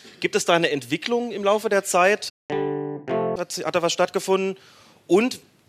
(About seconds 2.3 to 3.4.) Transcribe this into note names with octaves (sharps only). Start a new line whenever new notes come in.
D3 G3
C3 F3 A3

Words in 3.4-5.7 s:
Hat, hat da was stattgefunden? Und